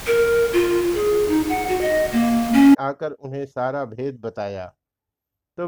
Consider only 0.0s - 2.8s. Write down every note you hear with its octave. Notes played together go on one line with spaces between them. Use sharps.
A#4
F4
G#4
D#4
F#5
F#4
D#5
A#3
C#4